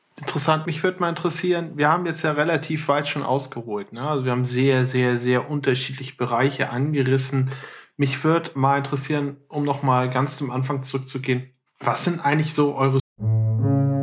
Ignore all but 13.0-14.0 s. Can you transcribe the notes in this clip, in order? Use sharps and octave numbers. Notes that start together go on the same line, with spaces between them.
A2
C#3